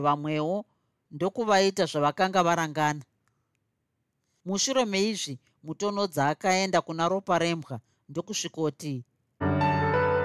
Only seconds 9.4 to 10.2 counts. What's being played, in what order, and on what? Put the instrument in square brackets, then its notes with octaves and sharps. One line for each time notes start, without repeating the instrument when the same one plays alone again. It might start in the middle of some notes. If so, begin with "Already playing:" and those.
Already playing: [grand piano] F#2 D3 G3
A5
A4
B4